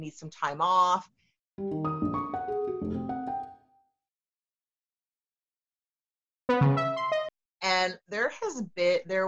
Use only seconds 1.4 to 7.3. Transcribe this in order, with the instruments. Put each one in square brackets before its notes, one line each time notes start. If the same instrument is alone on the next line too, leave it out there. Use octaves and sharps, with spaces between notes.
[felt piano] G3
D#3
D#6
A#1
C#6
F#5
G#4
F#4
F1
C4
F#5
G5
[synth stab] B3
C#3
E5
C6
D#5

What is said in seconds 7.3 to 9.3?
And there has been there